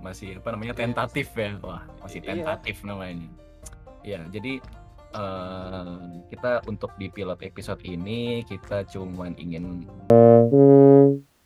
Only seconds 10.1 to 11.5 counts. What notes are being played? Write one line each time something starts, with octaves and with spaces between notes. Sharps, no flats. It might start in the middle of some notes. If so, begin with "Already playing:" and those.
Already playing: A#2
C#3